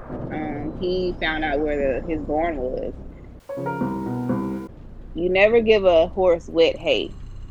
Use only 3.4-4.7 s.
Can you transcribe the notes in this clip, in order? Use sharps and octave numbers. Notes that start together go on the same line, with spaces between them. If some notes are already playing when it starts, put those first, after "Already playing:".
C#5
C#3 F3
A#4
C2
B2
C2